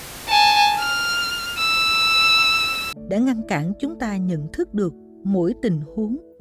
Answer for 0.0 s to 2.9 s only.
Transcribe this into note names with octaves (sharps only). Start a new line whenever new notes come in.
G#5 A5
F6
E6